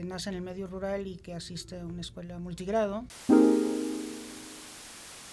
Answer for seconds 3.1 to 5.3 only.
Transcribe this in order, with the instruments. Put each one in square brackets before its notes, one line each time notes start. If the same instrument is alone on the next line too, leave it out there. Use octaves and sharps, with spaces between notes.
[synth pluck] A#3 C4 D#4 G4 G#4 A#4